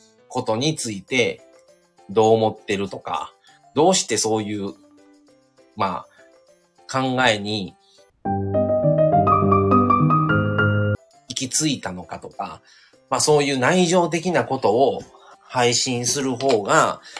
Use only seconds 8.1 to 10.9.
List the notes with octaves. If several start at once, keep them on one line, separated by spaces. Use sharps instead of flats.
G2 G5
B3 D#5
D#5
D#3 D5
D#5
G2 F5
D#6
D6
G2
D6
B3 D#6
D6
D#3
D#6
G#2 F6
G#2 F6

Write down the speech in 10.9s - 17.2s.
行き着いたのかとか、まあそういう内情的なことを配信する方が